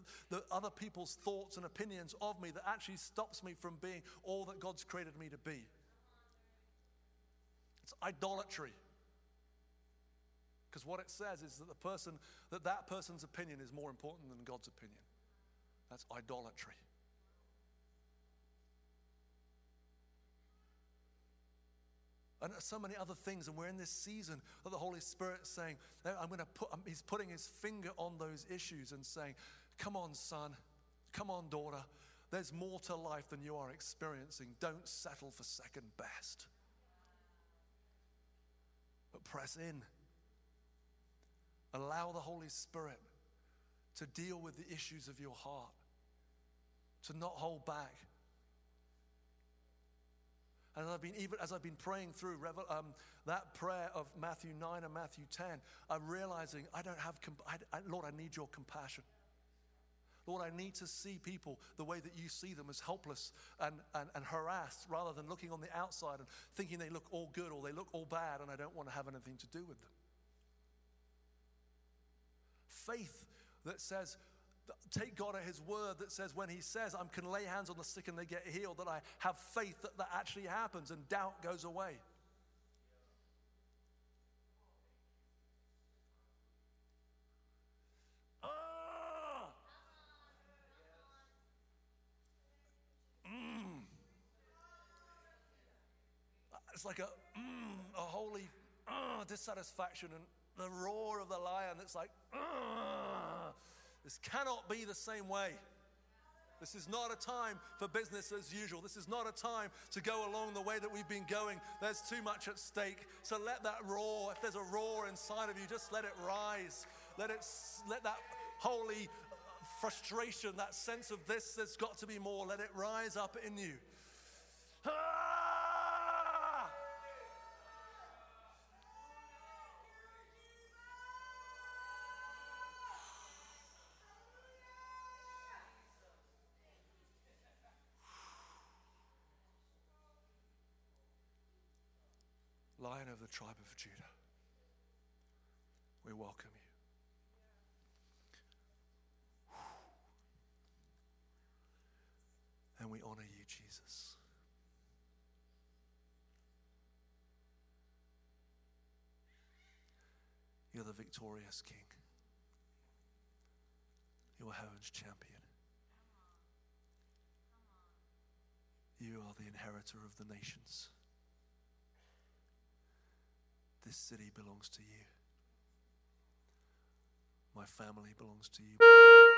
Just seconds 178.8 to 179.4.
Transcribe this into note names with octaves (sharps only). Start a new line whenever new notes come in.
A#4